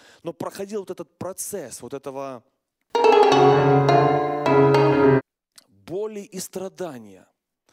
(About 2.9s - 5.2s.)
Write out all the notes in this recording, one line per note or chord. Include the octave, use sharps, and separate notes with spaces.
A#4
A4
G#4
G4
C#3 F#4
D3
C#3
D3 F4
C#3 E4
D#4
C#3
C3